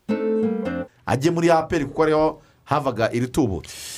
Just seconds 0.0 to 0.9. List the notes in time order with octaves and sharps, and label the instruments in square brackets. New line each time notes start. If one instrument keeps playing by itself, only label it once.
[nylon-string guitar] A3 C4 D4 D#4 A4
G3 A#3
F2 C4 D4 C5 D5